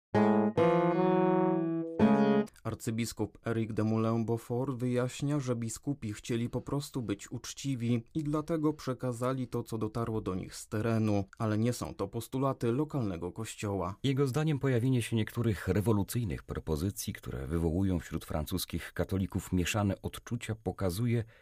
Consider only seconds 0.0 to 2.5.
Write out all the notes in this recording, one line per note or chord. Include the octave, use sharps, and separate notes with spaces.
A2 G#3
E3 F3
F#3
C#3 G#3 A3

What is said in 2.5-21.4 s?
Arcybiskup Eric de Moulin-Beaufort wyjaśnia, że biskupi chcieli po prostu być uczciwi i dlatego przekazali to, co dotarło do nich z terenu, ale nie są to postulaty lokalnego kościoła. Jego zdaniem pojawienie się niektórych rewolucyjnych propozycji, które wywołują wśród francuskich katolików mieszane odczucia, pokazuje,